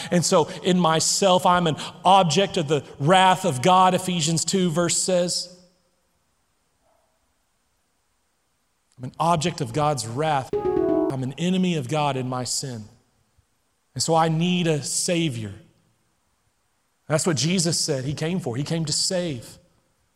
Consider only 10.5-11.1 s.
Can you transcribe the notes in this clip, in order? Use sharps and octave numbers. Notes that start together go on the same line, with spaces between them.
G#4
F#4
E4
D#4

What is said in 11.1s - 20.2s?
I'm an enemy of God in my sin. And so I need a Savior. That's what Jesus said He came for. He came to save.